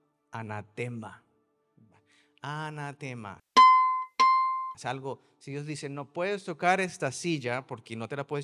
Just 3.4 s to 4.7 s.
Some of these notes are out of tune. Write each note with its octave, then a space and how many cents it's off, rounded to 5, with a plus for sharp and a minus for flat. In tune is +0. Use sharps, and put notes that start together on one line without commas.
C6 -30
C6 +0